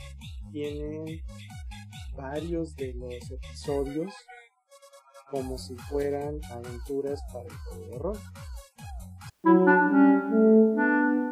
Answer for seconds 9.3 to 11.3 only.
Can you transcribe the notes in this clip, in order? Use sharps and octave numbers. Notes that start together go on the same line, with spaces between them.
F#3 E4
D4
G3 C#4
A3
B3 D4